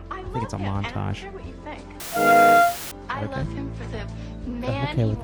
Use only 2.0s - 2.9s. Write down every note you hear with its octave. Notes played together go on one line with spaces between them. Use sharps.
D#3 G#3 B3 F5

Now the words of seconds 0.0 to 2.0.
I, love it's a him. And I don't care what you think.